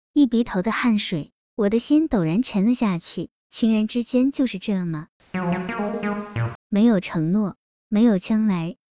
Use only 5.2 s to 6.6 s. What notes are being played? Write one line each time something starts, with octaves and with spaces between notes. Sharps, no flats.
F#3
F3
F#3
A#3
G#3
A#3
G#3
A#2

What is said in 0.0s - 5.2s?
一鼻头的汗水，我的心陡然沉了下去。情人之间就是这吗？